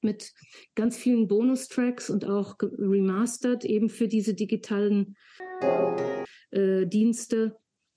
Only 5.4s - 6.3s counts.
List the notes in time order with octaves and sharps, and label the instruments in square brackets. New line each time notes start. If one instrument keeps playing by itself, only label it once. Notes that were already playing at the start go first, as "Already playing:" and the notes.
Already playing: [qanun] F#4
[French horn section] C3 F3 G#3 C#4 [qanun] G#4
[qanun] A#4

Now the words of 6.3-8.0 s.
äh, Dienste.